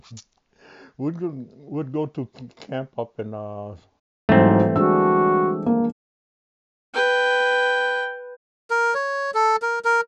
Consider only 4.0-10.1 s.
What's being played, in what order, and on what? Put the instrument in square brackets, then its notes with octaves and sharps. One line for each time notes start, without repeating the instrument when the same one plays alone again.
[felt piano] G#2 F#3 [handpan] E3 G3 [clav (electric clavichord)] A3 C4
[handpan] G#3 D4 G#4 [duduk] F#4 [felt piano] E6
[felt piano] A#3
[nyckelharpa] B4 G5
[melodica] A#4
C#5
A4
A#4
A#4